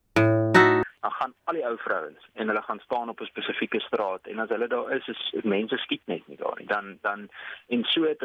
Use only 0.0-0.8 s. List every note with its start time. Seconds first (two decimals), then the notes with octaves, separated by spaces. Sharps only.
0.16 A2
0.54 D#4 F#4 A4 E5